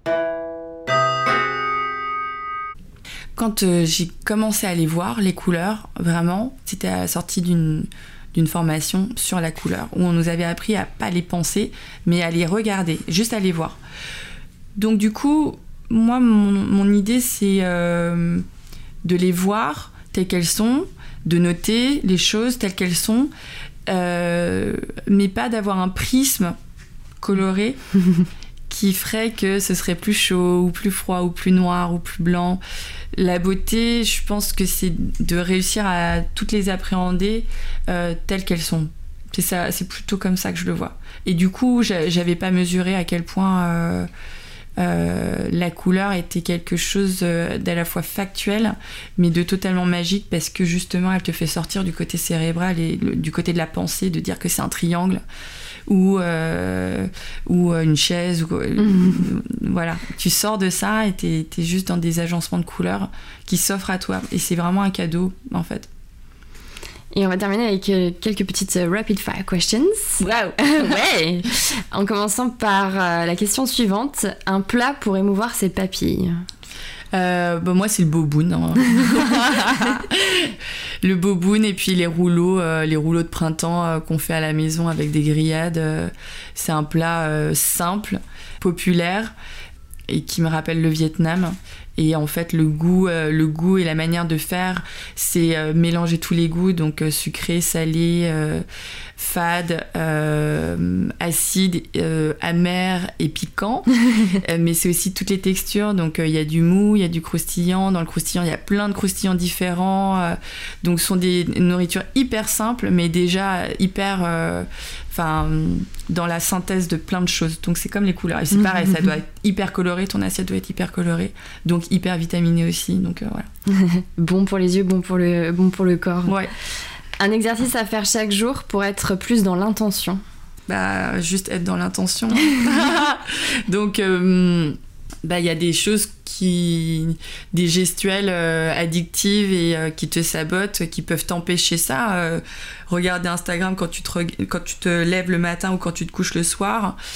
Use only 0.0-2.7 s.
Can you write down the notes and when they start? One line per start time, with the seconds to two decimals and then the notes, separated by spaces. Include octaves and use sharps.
0.06 E3
0.87 C3 D#6 G6 B6
1.26 C4 F#4 G#4 C#7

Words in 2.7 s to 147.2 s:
Quand euh, j'ai commencé à les voir, les couleurs, vraiment, c'était à la sortie d'une d'une formation sur la couleur, où on nous avait appris à pas les penser, mais à les regarder, juste à les voir. Donc du coup, moi, mon, mon idée, c'est euh, de les voir telles qu'elles sont, de noter les choses telles qu'elles sont, euh, mais pas d'avoir un prisme coloré qui ferait que ce serait plus chaud ou plus froid ou plus noir ou plus blanc. La beauté, je pense que c'est de réussir à toutes les appréhender euh, telles qu'elles sont. C'est ça, c'est plutôt comme ça que je le vois. Et du coup, j'avais pas mesuré à quel point la couleur était quelque chose euh, d'à la fois factuel, mais de totalement magique parce que justement, elle te fait sortir du côté cérébral et du côté de la pensée, de dire que c'est un triangle ou, euh, ou une chaise. Ou, mhm. Voilà, tu sors de ça et t'es es juste dans des agencements de couleurs qui s'offrent à toi. Et c'est vraiment un cadeau, en fait. Et on va terminer avec euh, quelques petites euh, rapid fire questions. Wow Ouais. En commençant par euh, la question suivante. Un plat pour émouvoir ses papilles. Bah, moi c'est le boboon hein. le boboon et puis les rouleaux les rouleaux de printemps qu'on fait à la maison avec des grillades c'est un plat simple populaire et qui me rappelle le Vietnam et en fait, le goût, euh, le goût et la manière de faire, c'est euh, mélanger tous les goûts, donc euh, sucré, salé, fade, acide, amer et piquant. mais c'est aussi toutes les textures. Donc il y a du mou, il y a du croustillant. Dans le croustillant, il y a plein de croustillants différents. donc ce sont des nourritures hyper simples, mais déjà hyper enfin dans la synthèse de plein de choses. Donc c'est comme les couleurs. Et c'est pareil, ça doit être hyper coloré, ton assiette doit être hyper colorée. Donc hyper vitaminé aussi. Donc euh, voilà. bon pour les yeux, bon pour le, bon pour le corps. Ouais. Un exercice à faire chaque jour pour être plus dans l'intention. Bah juste être dans l'intention. Donc euh, bah il y a des choses qui des gestuelles euh, addictives et qui te sabotent qui peuvent t'empêcher ça. Regarder Instagram quand tu te quand tu te lèves le matin ou quand tu te couches le soir.